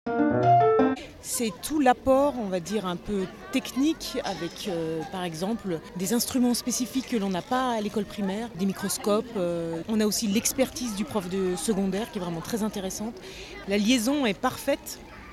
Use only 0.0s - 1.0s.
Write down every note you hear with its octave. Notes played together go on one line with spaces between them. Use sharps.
A#3
D4
B2
F5
A4
C4